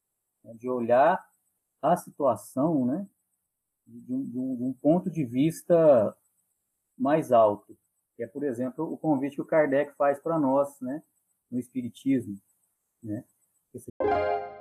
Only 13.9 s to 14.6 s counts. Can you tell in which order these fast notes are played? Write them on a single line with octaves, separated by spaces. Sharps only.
C5 G#4 G5 F5 D#5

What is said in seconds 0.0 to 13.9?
né? de olhar a situação, né? De um, de, um, ponto de vista mais alto, que é, por exemplo, o convite que o Kardec faz para nós, né? No Espiritismo, né? Se